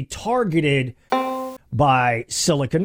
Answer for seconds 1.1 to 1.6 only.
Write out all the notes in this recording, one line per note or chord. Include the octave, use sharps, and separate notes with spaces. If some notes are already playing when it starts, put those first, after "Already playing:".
C4